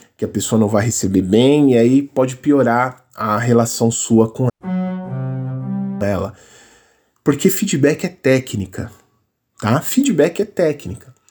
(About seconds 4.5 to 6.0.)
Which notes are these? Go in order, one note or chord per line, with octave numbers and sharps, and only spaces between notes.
F#3
C3
G3